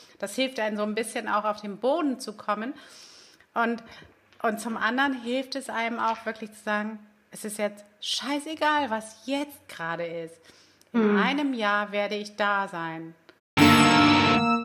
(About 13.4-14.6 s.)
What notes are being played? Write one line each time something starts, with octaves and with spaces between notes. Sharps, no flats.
D2 G2 D3 D#3 A#3 E6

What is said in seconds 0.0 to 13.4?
Das hilft einem so ein bisschen auch auf den Boden zu kommen. Und, und zum anderen hilft es einem auch wirklich zu sagen, es ist jetzt scheißegal, was jetzt gerade ist. In mhm. einem Jahr werde ich da sein.